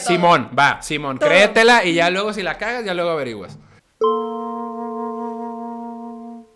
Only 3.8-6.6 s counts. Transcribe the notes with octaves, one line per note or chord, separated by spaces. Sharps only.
A#3 A4 C6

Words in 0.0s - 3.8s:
Simón, va, Simón, Todo. créetela y ya luego si la cagas, ya luego averiguas.